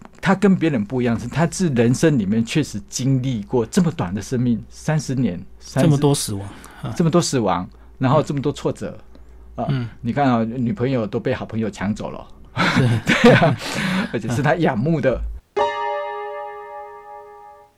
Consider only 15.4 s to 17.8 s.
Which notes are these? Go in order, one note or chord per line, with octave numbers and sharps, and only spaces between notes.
G#4 D5 A#5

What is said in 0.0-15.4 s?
他跟别人不一样，是他是人生里面确实经历过这么短的生命，三十年，这么多死亡，这么多死亡，然后这么多挫折。啊，嗯，你看啊，女朋友都被好朋友抢走了，对。啊，而且是他仰慕的，